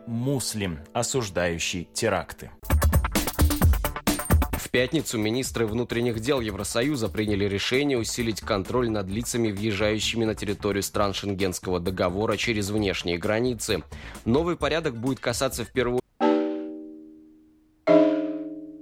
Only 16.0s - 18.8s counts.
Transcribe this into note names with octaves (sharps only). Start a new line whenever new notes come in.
A#3 D#4 G4 B4 D5 A5
E3 D4 D#4 G#4 D#5 E5